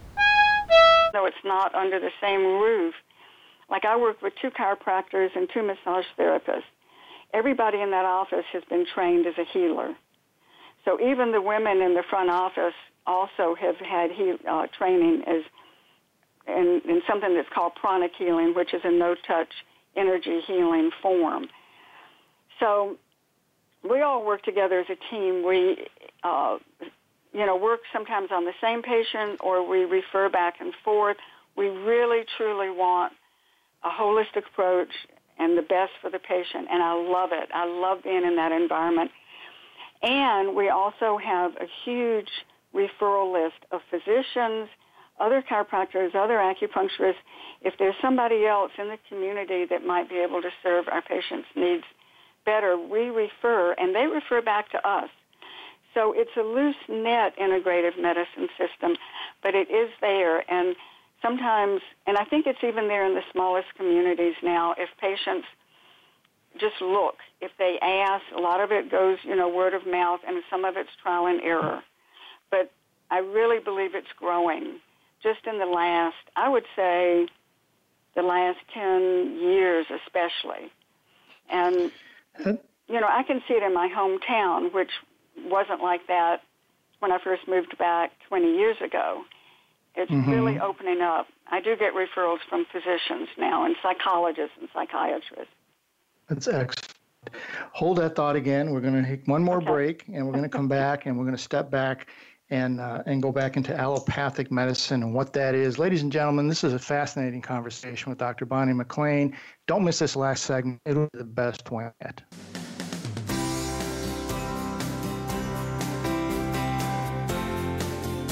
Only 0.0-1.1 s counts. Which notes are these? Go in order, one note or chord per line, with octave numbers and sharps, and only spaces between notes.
G#5
E5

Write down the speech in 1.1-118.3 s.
though it's not under the same roof. Like I work with two chiropractors and two massage therapists. Everybody in that office has been trained as a healer. So even the women in the front office also have had he, uh, training as in, in something that's called pranic healing, which is a no-touch energy healing form. So we all work together as a team. We uh, you know, work sometimes on the same patient or we refer back and forth. We really, truly want a holistic approach and the best for the patient, and I love it. I love being in that environment. And we also have a huge referral list of physicians, other chiropractors, other acupuncturists, if there's somebody else in the community that might be able to serve our patients' needs better, we refer and they refer back to us. So it's a loose net integrative medicine system, but it is there and sometimes, and I think it's even there in the smallest communities now, if patients just look, if they ask, a lot of it goes, you know, word of mouth and some of it's trial and error. But I really believe it's growing just in the last, I would say, the last 10 years especially. And, you know, I can see it in my hometown, which wasn't like that when I first moved back 20 years ago. It's mm-hmm. really opening up. I do get referrals from physicians now and psychologists and psychiatrists. That's excellent. Hold that thought again. We're going to take one more okay. break and we're going to come back and we're going to step back and uh, and go back into allopathic medicine and what that is. Ladies and gentlemen, this is a fascinating conversation with Dr. Bonnie McLean. Don't miss this last segment. It'll be the best one yet.